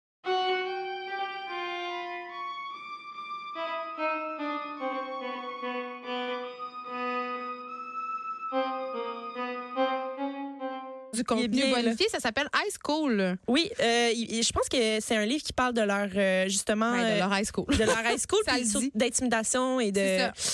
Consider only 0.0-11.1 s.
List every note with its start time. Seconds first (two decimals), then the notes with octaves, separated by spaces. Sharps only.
0.25 F#4 F#5
0.67 G5
1.08 G4
1.49 F4
1.90 B5
2.32 C#6
2.73 D6
3.15 D6
3.56 E4 D#6
3.97 D#4 E6
4.39 D4 D#6
4.80 C4 C#6
5.21 B3
5.63 B3
6.04 B3 D6
6.45 D#6
6.87 B3 D#6
7.69 E6
8.52 C4 D#6
8.93 A#3
9.35 B3
9.76 C4
10.17 C#4
10.59 C4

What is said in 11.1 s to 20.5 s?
du contenu bonifié. Ça s'appelle High School. Oui, je pense que c'est un livre qui parle de leur euh, justement Ben, de euh, leur high school. de leur high school, d'intimidation et de